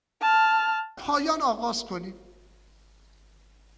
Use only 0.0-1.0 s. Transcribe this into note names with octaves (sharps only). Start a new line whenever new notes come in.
A5 F6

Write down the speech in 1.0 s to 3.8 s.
پایان آغاز کنیم.